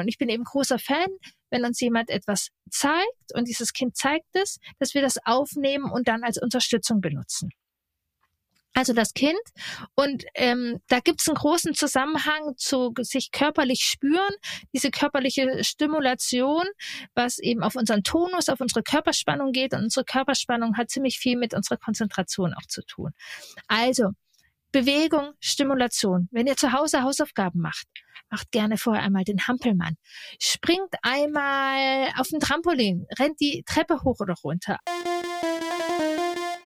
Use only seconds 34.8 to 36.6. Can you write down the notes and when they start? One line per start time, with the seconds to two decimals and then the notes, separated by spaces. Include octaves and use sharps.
34.87 F4
35.05 F4
35.24 F4
35.43 E4
35.61 E4
35.71 F4
35.80 E4
35.90 F4
35.99 D#4
36.18 F4
36.37 F4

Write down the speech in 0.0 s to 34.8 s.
Und ich bin eben großer Fan, wenn uns jemand etwas zeigt und dieses Kind zeigt es, dass wir das aufnehmen und dann als Unterstützung benutzen also das Kind. Und ähm, da gibt es einen großen Zusammenhang zu sich körperlich spüren, diese körperliche Stimulation, was eben auf unseren Tonus, auf unsere Körperspannung geht. Und unsere Körperspannung hat ziemlich viel mit unserer Konzentration auch zu tun. Also Bewegung, Stimulation. Wenn ihr zu Hause Hausaufgaben macht, macht gerne vorher einmal den Hampelmann. Springt einmal auf den Trampolin, rennt die Treppe hoch oder runter.